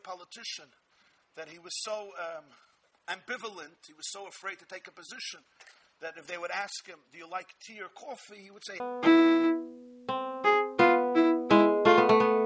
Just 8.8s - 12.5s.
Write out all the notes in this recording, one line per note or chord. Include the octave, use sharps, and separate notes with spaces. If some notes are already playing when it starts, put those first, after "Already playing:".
Already playing: B3
E4
C4
G#4
B3 F4
E4
G#3 E4
A3 F4
B3
A3
B3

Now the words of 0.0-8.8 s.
politician that he was so um, ambivalent, he was so afraid to take a position, that if they would ask him, Do you like tea or coffee? he would say,